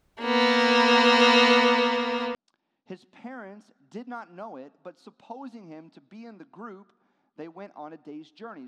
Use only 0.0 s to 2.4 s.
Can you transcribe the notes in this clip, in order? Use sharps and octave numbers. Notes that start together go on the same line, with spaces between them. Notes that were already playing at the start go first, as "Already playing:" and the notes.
A#3 B3